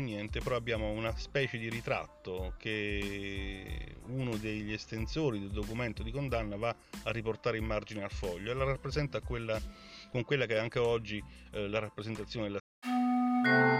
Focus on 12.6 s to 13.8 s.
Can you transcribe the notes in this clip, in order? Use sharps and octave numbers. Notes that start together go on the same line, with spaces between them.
B3
C3 A3 F#6 A#6 C7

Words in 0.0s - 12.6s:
niente, però abbiamo una specie di ritratto che uno degli estensori del documento di condanna va a riportare in margine al foglio e la rappresenta quella, con quella che è anche oggi eh, la rappresentazione della